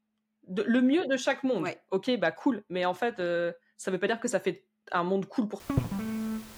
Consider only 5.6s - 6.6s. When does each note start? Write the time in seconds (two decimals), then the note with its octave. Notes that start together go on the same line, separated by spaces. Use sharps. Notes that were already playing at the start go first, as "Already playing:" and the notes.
5.70 C#4
5.77 A#2
5.84 F3
5.91 G3
5.99 A3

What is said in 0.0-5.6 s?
De, le mieux de chaque monde. Ok, bah cool. Mais en fait, euh, ça veut pas dire que ça fait un monde cool pour